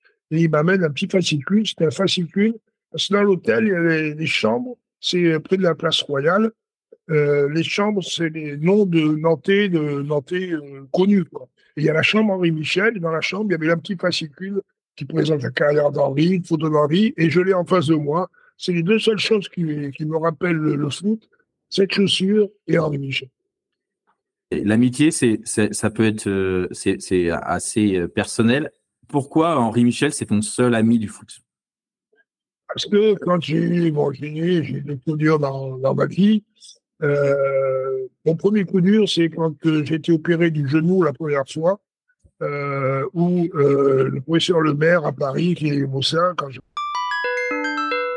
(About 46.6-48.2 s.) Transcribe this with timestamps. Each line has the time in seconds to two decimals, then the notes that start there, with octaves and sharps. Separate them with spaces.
46.77 D6
46.95 B5
47.11 G#6
47.24 B4
47.37 C7
47.51 D4
47.64 G6
47.77 E6
47.92 B4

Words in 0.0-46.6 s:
Et il m'amène un petit fascicule. C'était un fascicule que dans l'hôtel, il y a les, chambres, c'est près de la place royale. Euh, les chambres, c'est les noms de Nantais, de Nantais euh, connus. Quoi. Il y a la chambre Henri Michel, et dans la chambre, il y avait un petit fascicule qui présente la carrière d'Henri, une photo d'Henri, et je l'ai en face de moi. C'est les deux seules choses qui, qui me rappellent le, le foot, cette chaussure et Henri Michel. L'amitié, c'est, ça peut être, euh, c'est assez euh, personnel. Pourquoi Henri Michel, c'est ton seul ami du foot? Parce que quand j'ai bon, j'ai j'ai des coups durs dans, dans ma vie. Euh, mon premier coup dur, c'est quand j'ai été opéré du genou la première fois, euh, où euh, le professeur Le Maire à Paris, qui est mon sein, quand je